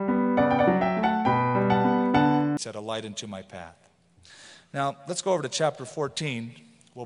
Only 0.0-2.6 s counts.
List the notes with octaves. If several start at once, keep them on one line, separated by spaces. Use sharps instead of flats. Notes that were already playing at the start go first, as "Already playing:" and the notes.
Already playing: G3
B3
C#3 D5 F#5
G5
D5 F#5
F#3
E5 G5
A3
F#5 A5
B2 G5 B5
G3
F#5 A5
B3
D3 F#5 A5